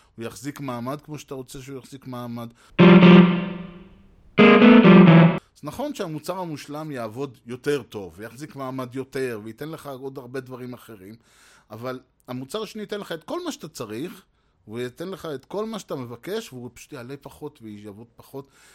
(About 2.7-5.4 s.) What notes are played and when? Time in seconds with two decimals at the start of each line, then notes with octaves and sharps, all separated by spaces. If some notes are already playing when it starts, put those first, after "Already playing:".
2.80 F3 G3
3.02 F3 G3
4.39 G#3 A#3
4.62 A3 B3
4.84 F3 G3
5.07 E3 F#3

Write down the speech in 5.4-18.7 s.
אז נכון שהמוצר המושלם יעבוד יותר טוב, ויחזיק מעמד יותר, וייתן לך עוד הרבה דברים אחרים, אבל המוצר השני ייתן לך את כל מה שאתה צריך, הוא ייתן לך את כל מה שאתה מבקש, והוא פשוט יעלה פחות ויעבוד פחות,